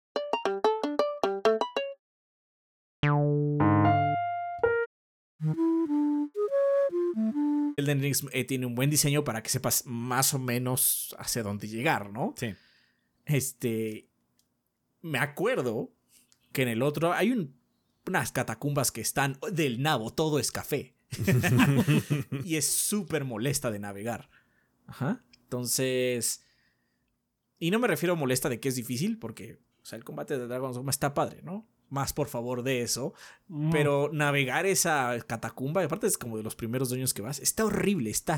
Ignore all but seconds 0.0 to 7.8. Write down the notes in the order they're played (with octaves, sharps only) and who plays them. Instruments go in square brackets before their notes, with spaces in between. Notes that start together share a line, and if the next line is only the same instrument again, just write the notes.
[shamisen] D5
A#5
G3
A4
D4
D5
G3
A3
B5
C#5
[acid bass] D3
[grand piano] G#2
F5
A#4
[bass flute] D#3
E4
D4
G#4
C#5
F4
A3
D4